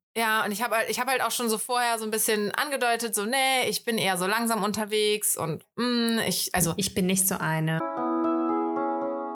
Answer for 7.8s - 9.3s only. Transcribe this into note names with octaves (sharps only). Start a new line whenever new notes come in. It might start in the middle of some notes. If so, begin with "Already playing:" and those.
Already playing: C#4 E4
B3
E5
G#4
C#4
C#4